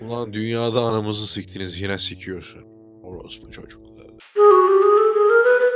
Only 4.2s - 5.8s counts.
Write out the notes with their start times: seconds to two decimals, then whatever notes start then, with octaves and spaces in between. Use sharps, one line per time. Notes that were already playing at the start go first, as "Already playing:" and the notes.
4.36 G#4
4.51 F#4
4.68 G4
4.82 G#4
4.97 A4
5.14 G#4
5.30 A#4
5.44 B4
5.60 B4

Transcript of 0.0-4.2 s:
Ulan dünyada anamızı siktiniz yine sikiyorsun. Orospu çocuklar.